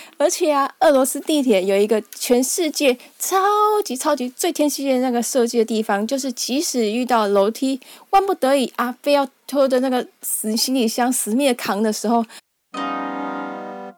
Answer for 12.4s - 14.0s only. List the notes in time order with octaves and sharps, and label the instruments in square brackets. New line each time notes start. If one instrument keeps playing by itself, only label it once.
[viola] F3 F5 [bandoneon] G3 B3 [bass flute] C#4 [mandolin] D#4 D#5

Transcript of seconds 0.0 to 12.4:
而且啊，俄罗斯地铁有一个全世界超级超级最贴心的那个设计的地方，就是即使遇到楼梯，万不得已啊，非要拖着那个死行李箱死命扛的时候，